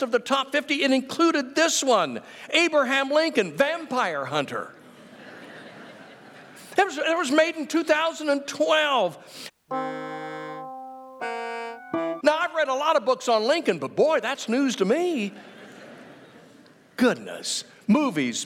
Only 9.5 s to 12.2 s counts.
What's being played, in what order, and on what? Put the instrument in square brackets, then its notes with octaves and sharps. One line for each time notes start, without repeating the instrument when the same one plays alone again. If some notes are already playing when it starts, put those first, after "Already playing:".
[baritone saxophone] D#3 [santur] C4
[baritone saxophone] A#3 [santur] F#5
[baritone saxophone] E3 [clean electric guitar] E4 [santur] D6